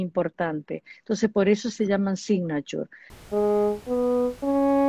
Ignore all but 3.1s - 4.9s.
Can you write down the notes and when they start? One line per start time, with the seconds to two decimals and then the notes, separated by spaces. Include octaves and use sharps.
3.32 G#3
3.88 B3
4.44 C#4